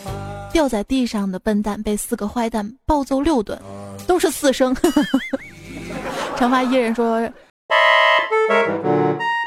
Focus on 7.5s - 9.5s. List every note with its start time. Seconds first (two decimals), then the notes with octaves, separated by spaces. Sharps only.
7.71 C#5 D#5 E5 A5 B5 C6
8.31 A4
8.49 G#3 A#4 C#5 E5
8.66 G#2 E3 G3
8.82 A#2 D3 F#3
9.19 A#5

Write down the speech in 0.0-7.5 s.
掉在地上的笨蛋被四个坏蛋暴揍六顿，都是四声。长发伊人说。